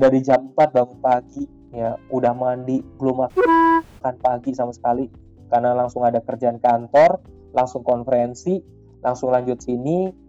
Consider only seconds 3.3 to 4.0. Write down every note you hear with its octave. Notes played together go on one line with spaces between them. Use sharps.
F#4
B4
E4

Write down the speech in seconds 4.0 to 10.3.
makan pagi sama sekali karena langsung ada kerjaan kantor langsung konferensi langsung lanjut sini